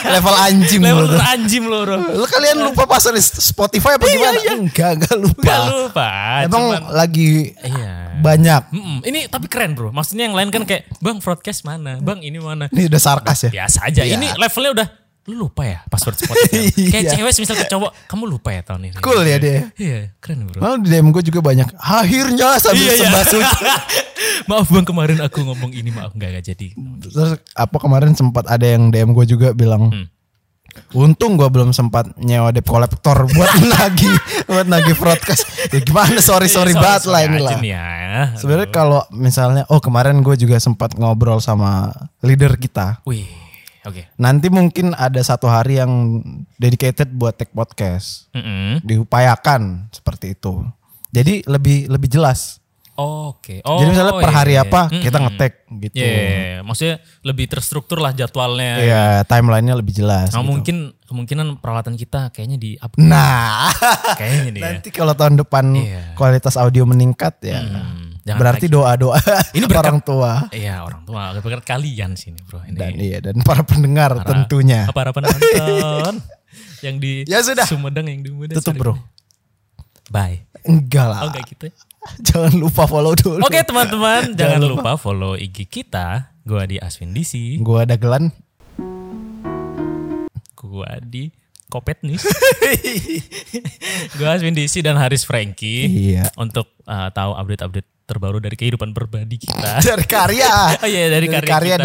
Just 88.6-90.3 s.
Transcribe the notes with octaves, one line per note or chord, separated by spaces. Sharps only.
F#3
A3
D#2 E4 F#4
D#2 D#4 F4
D#4 F4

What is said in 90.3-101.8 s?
gua di Kopet News. gua Aswin DC dan Haris Franky. Iya. Untuk uh, tahu update-update terbaru dari kehidupan berbadi kita. Dari karya. Oh iya, dari karya kita.